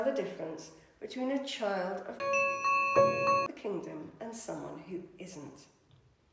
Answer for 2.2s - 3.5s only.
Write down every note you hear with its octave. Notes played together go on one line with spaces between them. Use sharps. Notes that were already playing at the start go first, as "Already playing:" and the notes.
Already playing: C#5 C#6
E7
C#6
C#5 C#6
C#6